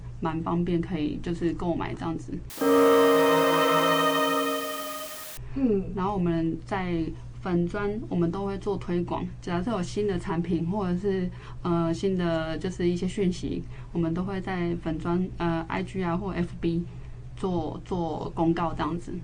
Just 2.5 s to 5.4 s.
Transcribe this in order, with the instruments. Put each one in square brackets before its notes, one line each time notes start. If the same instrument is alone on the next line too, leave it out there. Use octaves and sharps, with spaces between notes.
[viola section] E3 C5 [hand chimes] C#4 A#4 [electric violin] D#5 [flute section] A#5 D6 E6